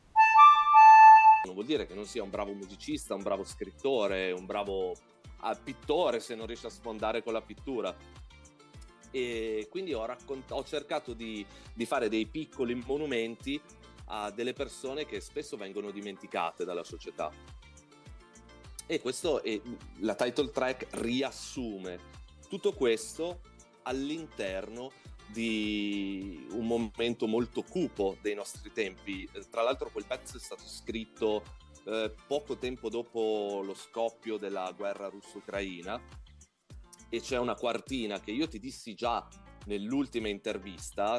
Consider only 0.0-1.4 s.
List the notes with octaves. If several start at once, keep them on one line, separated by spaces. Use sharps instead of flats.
A5
D6
A5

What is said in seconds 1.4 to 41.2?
non vuol dire che non sia un bravo musicista, un bravo scrittore, un bravo ah, pittore se non riesce a sfondare con la pittura e quindi ho, raccont- ho cercato di, di fare dei piccoli monumenti a delle persone che spesso vengono dimenticate dalla società. E questo è, la title track riassume tutto questo all'interno di un momento molto cupo dei nostri tempi. Tra l'altro quel pezzo è stato scritto eh, poco tempo dopo lo scoppio della guerra russo-ucraina e c'è una quartina che io ti dissi già nell'ultima intervista,